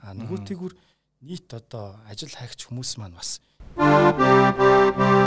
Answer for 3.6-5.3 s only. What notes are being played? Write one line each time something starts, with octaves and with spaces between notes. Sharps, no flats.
D3 G3 D4 F4
C3 G3 C4 G4
C3 G3 C4 G4
C3 G3 C4 G4